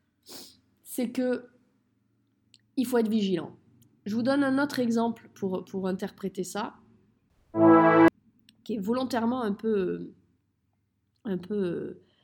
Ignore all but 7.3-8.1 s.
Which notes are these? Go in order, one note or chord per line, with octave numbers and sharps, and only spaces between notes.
A2 E3 E4